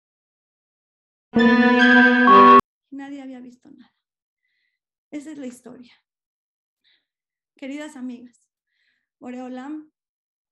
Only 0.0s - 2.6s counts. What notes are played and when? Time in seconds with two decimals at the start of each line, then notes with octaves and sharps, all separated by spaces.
1.36 A#3 B3 A6
1.79 G6 G#6
2.27 G3 B3 C#6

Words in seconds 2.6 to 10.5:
nadie había visto nada. Esa es la historia. Queridas amigas, Boreolam,